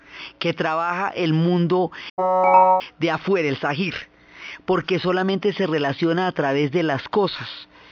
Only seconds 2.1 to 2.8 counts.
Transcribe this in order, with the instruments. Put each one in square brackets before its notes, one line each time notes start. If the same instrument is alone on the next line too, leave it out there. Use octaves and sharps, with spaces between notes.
[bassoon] F#3
[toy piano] G#5
A#5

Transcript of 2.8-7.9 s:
de afuera, el Sahir, porque solamente se relaciona a través de las cosas